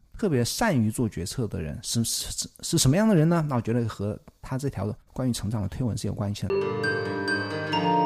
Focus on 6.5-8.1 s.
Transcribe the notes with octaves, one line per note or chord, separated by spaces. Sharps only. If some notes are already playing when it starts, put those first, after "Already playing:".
Already playing: G2 D3 G4
A#2
G#2 G6
G2
G#2 G6
D#3
D#3
D3 F3 A#5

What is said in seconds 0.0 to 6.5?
特别善于做决策的人是是是什么样的人呢？那我觉得和他这条关于成长的推文是有关系的。